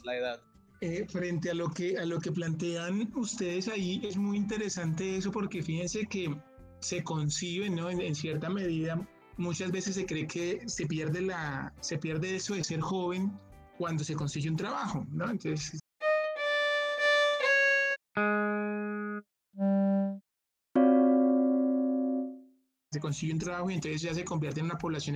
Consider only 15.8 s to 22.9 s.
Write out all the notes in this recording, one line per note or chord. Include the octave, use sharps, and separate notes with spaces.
D#5
D5
D5
C#5
G#3
G3
C4 F4 F#4 C#5 D5 F5